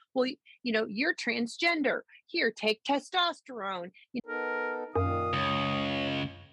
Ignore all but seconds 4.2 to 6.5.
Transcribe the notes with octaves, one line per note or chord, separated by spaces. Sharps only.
B3 D#4 A4 A#4
F#2 A#2 D#3 F5 D#6
C#2 C#5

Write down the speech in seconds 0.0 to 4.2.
well you know you're transgender. Here take testosterone you